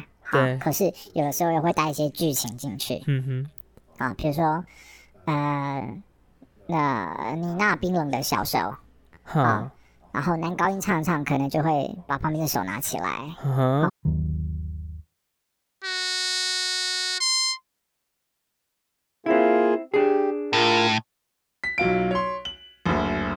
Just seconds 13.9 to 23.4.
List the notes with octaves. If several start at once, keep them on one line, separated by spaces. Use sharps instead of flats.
G1 D#2 D#3 F#3
F#4
C6
A#3 C4 E4 F4 G#4
D4 G4 G#4
A2 F4 A#4
B6
B1 F#3 F4 D7
C#5 C6
F#7
F#1 D2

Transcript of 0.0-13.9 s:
好，对。可是有的时候也会带一些剧情进去，嗯哼。啊，比如说，呃，那你那冰冷的小手，啊。然后男高音唱唱，可能就会把旁边的手拿起来，uh huh.